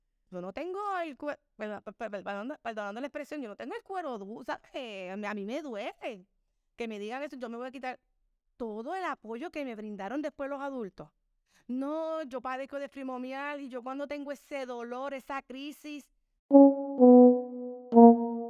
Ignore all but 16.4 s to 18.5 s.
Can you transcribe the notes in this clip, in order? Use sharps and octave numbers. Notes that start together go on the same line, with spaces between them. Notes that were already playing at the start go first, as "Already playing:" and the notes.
C#4
B3
A#3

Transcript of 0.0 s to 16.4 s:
yo no tengo el cuero, perdonando, perdonando la expresión, yo no tengo el cuero duro, ¿sabes? A mí me duele que me digan eso, yo me voy a quitar todo el apoyo que me brindaron después los adultos. No, yo padezco de fibromialgia y yo cuando tengo ese dolor, esa crisis,